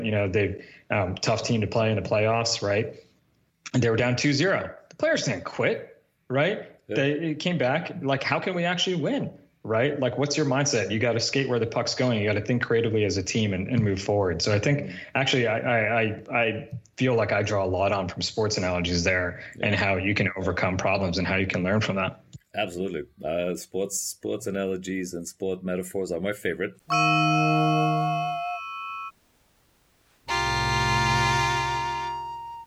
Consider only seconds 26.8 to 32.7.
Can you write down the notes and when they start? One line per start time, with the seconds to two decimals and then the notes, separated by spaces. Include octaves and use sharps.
26.90 D#3 F5 C#6 E6 D#7
30.28 C2 A2 F4 G4 A#5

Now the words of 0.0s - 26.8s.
You know, they um, tough team to play in the playoffs, right? And they were down 2-0. The players didn't quit, right? They came back. Like, how can we actually win? right? Like, what's your mindset? You got to skate where the puck's going. You got to think creatively as a team and, and move forward. So I think actually, I, I, I feel like I draw a lot on from sports analogies there and how you can overcome problems and how you can learn from that. Absolutely, uh, sports sports analogies and sport metaphors are my favorite.